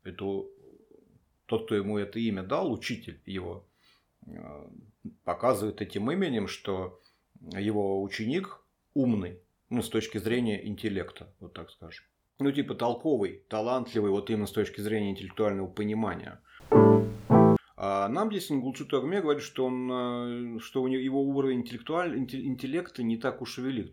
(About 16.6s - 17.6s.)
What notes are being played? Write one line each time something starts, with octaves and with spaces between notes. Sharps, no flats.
A2 G3 D4 A4
A2 E3 A3 E4 G4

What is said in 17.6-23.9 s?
А нам здесь Нгулчу Тагме говорит, что, он, э, что у него его уровень интеллектуаль, интеллекта не так уж и велик.